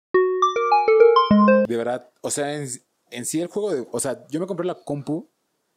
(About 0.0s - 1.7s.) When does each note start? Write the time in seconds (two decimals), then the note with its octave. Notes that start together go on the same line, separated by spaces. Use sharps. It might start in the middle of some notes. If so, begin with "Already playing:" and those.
0.14 F#4
0.42 D6
0.56 A#4
0.72 G#5
0.88 A4
1.00 A#4
1.16 C6
1.31 G#3
1.48 C5